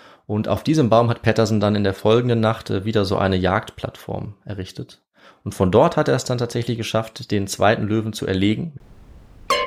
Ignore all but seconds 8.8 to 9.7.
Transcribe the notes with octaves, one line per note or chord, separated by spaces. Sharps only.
B4 C#5 D5 C6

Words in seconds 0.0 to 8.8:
und auf diesem Baum hat Patterson dann in der folgenden Nacht äh, wieder so eine Jagdplattform errichtet. Und von dort hat er es dann tatsächlich geschafft, den zweiten Löwen zu erlegen.